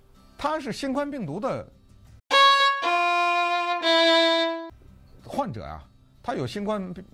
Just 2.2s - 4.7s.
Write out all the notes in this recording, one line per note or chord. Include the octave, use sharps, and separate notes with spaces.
C#5
F4
E4